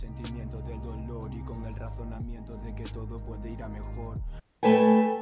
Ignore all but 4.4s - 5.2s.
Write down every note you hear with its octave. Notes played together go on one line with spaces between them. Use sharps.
A3 A4 B4 G5 G#5